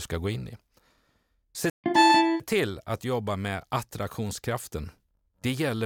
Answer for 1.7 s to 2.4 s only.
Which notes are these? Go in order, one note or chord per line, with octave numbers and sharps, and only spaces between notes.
F4
E4 A5
E4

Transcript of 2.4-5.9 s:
till att jobba med attraktionskraften. Det gäller